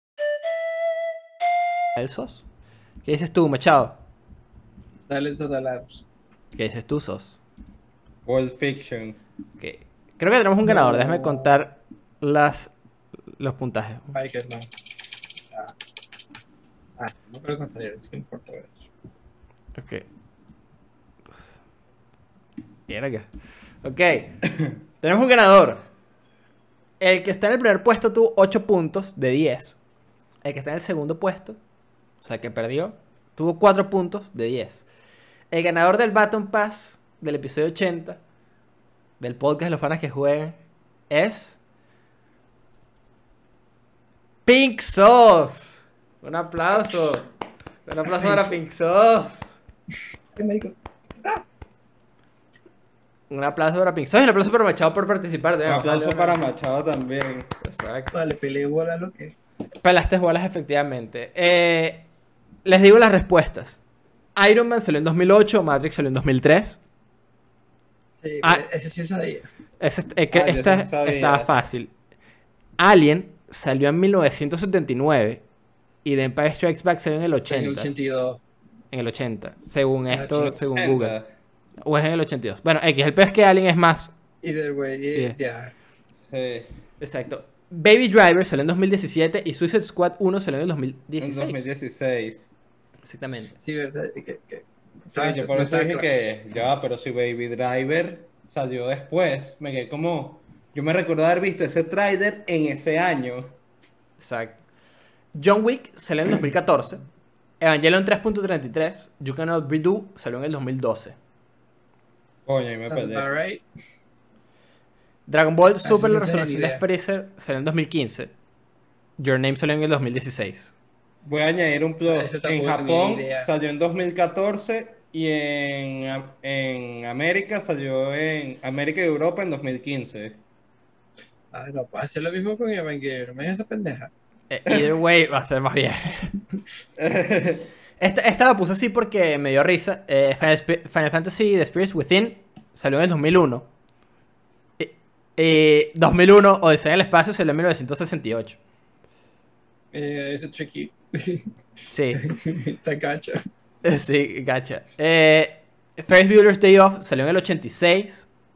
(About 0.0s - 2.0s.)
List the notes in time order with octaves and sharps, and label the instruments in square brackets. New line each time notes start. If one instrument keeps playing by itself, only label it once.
[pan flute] D5
E5
F5